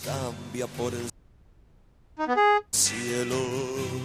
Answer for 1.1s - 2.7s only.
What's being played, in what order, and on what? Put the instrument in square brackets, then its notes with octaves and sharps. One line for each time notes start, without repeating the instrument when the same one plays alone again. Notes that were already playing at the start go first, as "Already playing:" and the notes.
[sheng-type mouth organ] D#4
B3
G#4